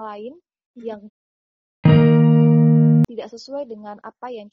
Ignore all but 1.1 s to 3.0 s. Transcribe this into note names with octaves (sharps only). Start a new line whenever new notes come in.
D#3 A#3 A#4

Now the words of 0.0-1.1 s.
lain uh-huh. yang